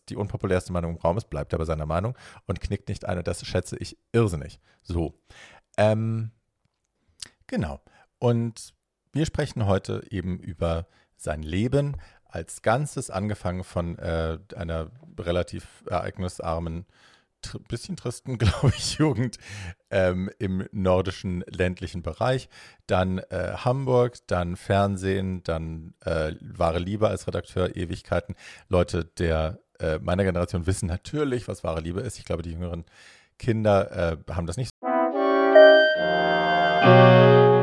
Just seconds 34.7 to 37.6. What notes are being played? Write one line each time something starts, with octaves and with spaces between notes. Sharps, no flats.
B3 C4 E4
C#4 E4 G4 D5 C#6
D#5 G6
D#2 F3 F5 G6
B2 F#3 G4
G#4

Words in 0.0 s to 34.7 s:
die unpopulärste Meinung im Raum ist, bleibt er bei seiner Meinung und knickt nicht ein. Und das schätze ich irrsinnig. So. Ähm, genau. Und wir sprechen heute eben über sein Leben als Ganzes, angefangen von äh, einer relativ ereignisarmen tr bisschen tristen, glaube ich, Jugend ähm, im nordischen ländlichen Bereich. Dann äh, Hamburg, dann Fernsehen, dann äh, wahre Liebe als Redakteur, Ewigkeiten. Leute der äh, meiner Generation wissen natürlich, was wahre Liebe ist. Ich glaube, die jüngeren Kinder äh, haben das nicht